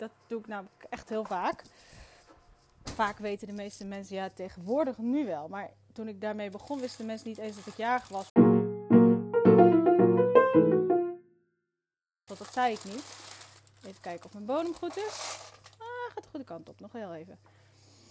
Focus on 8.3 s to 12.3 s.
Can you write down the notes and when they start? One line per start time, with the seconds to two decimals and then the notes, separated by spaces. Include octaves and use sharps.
8.36 A#2 F#3 A#3 G#4
8.90 A#2 F#3 A#3
9.34 A#4
9.45 A#2 F#3 A#3 A4
9.58 F4
9.72 E4
9.86 F4
9.99 A#2 F#3 A#3 F4
10.17 B4
10.35 C5
10.53 G#2 E3 A3 B4
10.71 F#4
10.90 F4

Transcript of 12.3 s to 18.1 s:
Want dat zei ik niet. Even kijken of mijn bodem goed is. Ah, gaat de goede kant op. Nog heel even.